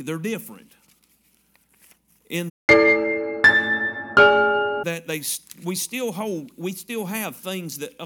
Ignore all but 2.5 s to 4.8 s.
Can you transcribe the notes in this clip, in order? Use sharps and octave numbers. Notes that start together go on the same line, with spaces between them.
E4 A4 D5 C7
A6
G#4 D5 G#5 F6